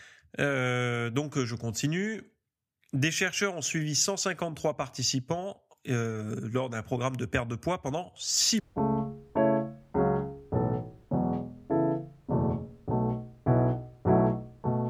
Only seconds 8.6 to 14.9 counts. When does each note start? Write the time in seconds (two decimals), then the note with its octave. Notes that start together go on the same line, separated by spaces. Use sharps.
8.76 C#2 C#3 A3
9.35 C#3 A3 E4 C#5
9.94 C#2 C#3 F#3 C#4
10.52 B1 A2 E3 B3 A4
11.11 E1 E2 B2 F#3
11.70 C#3 E3 B3 E4 A4
12.29 F#1 E2 B2 A3
12.88 B1 B2 A3
13.46 B1 B2 B3 E4
14.05 B1 B2 F#3 A3 E4
14.64 B2 A3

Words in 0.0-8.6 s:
Euh, donc je continue. Des chercheurs ont suivi 153 participants lors d'un programme de perte de poids pendant 6